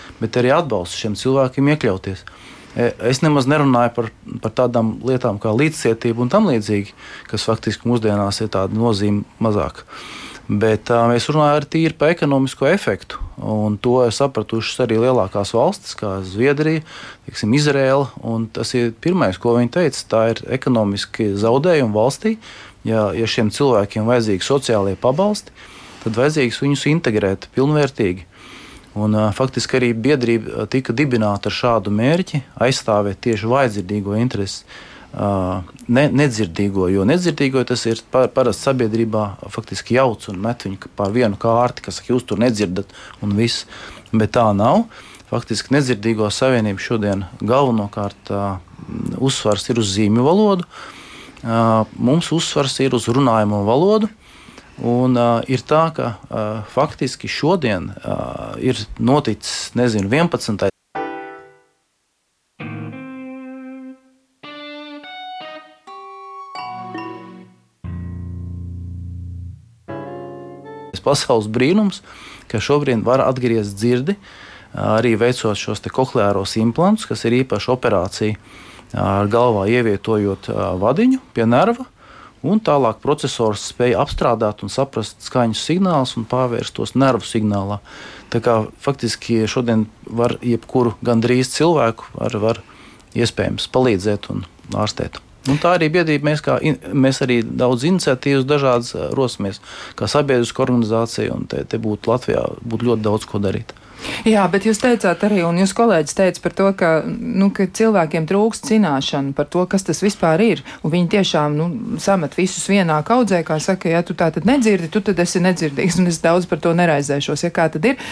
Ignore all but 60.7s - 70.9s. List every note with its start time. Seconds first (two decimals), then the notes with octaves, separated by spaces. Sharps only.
60.95 D3 E4 G4 A4 B4
62.60 A2 D#3 A#3 B3
62.93 C4
64.45 D4
65.04 F#5
65.41 D#4 D#5
65.87 G4 C#6
66.55 A#2 F#3 F#4 F#5 G#5 B5
66.94 E4 B5
67.84 F2 A#2 D3
69.88 G2 C#3 C#4 E4
70.05 F4
70.64 A4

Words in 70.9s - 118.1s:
pasaules brīnums, ka šobrīd var atgriezt dzirdi, uh, arī veicot šos kohleāros implantus, kas ir īpaša operācija ar galvā ievietojot uh, vadiņu pie nerva. Un tālāk processors spēja apstrādāt un saprast skaņu signālus un pārvērst tos nervu signālā. Tā kā faktiski šodien var jebkuru gandrīz cilvēku var, var iespējams palīdzēt un ārstēt. Un tā arī biedrība, mēs, kā, mēs arī daudz iniciatīvas dažādas rosimies, kā sabiedriska organizācija, un te, te būtu Latvijā būtu ļoti daudz ko darīt. Jā, bet jūs teicāt arī, un jūs kolēģis teica par to, ka, nu, ka cilvēkiem trūkst zināšanu par to, kas tas vispār ir. Un viņi tiešām nu, samet visus vienā kaudzē, kā saka, ja tu tā tad nedzirdi, tu tad esi nedzirdīgs. Un es daudz par to neraizēšos, ja kā tad ir.